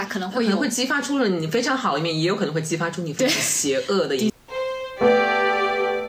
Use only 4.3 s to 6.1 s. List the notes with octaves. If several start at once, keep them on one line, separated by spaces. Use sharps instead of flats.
C5
A3 B3 G4 D5